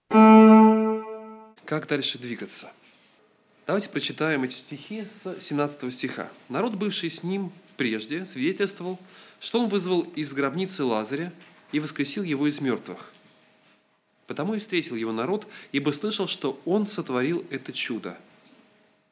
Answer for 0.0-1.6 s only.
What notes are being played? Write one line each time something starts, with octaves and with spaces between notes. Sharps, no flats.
A3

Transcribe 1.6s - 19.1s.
Как дальше двигаться? Давайте прочитаем эти стихи с 17 стиха. «Народ, бывший с ним прежде, свидетельствовал, что он вызвал из гробницы Лазаря и воскресил его из мертвых. Потому и встретил его народ, ибо слышал, что он сотворил это чудо.